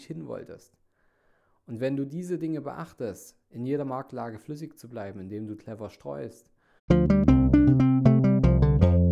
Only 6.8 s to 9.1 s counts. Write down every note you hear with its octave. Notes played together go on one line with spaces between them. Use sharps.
D2 F3
G3
C2 C4
D4
C3
C4
C3 A3
G3
C2 F3
D3
F2 F3